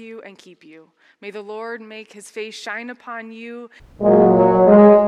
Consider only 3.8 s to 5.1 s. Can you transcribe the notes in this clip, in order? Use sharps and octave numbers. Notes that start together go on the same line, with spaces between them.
A#2 F#3 G#3
F#3
G#3